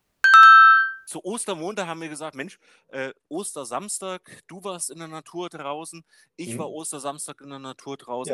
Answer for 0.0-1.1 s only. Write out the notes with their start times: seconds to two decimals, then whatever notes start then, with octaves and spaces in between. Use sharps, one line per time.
0.24 G6
0.34 E6
0.43 G6